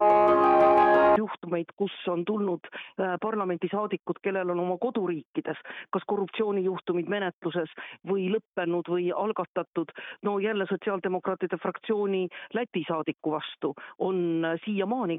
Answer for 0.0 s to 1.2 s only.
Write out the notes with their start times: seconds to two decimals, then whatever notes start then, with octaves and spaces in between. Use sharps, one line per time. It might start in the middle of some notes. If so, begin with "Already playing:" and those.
Already playing: G#3 F4
0.10 C#5
0.27 C#4 F4 D#5
0.44 G5
0.60 G#3 G5
0.77 G#5
0.94 C#4 F4 A#5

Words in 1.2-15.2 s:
juhtumeid, kus on tulnud äh, parlamendisaadikud, kellel on oma koduriikides kas korruptsioonijuhtumid menetluses või lõppenud või algatatud, no jälle Sotsiaaldemokraatide fraktsiooni Läti saadiku vastu on äh, siiamaani